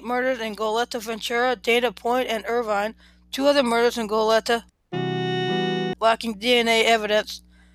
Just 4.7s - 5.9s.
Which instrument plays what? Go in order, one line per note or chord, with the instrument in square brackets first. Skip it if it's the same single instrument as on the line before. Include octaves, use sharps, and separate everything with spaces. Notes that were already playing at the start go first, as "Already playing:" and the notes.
[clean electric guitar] C3 E3 G3 [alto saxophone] F#4
[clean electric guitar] E3 G3 B3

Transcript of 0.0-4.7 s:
murders in Goleta, Ventura, Dana Point, and Irvine Two other murders in Goleta,